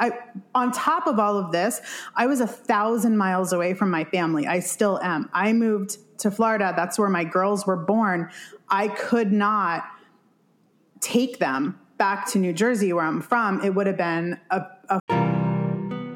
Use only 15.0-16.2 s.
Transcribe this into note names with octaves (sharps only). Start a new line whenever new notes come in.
C3 E3 G3 F4 A#4
B3